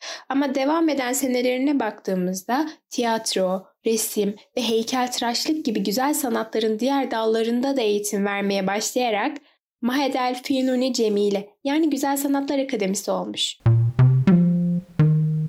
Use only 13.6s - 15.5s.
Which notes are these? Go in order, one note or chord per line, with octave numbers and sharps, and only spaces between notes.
A#2
C3
G3
F3
D#3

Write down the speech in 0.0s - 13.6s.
Ama devam eden senelerine baktığımızda tiyatro, resim ve heykeltıraşlık gibi güzel sanatların diğer dallarında da eğitim vermeye başlayarak Mahedel Fünuni Cemile yani Güzel Sanatlar Akademisi olmuş.